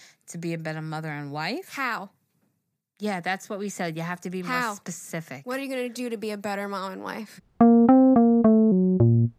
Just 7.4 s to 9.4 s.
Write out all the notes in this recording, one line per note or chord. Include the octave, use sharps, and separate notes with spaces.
A#3
C4
A#3
A3
F#3
A#2